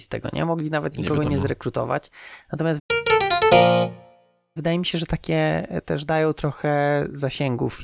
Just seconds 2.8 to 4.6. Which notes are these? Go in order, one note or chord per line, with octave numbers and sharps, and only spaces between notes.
A#4
A#4
A4
G4
F4
A4
A#2 F3 A#3 A#4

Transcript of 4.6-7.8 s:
wydaje mi się, że takie też dają trochę zasięgów,